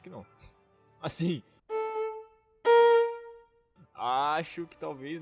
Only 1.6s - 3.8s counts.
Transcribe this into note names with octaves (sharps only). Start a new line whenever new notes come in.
A4
A#4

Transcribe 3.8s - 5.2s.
acho que talvez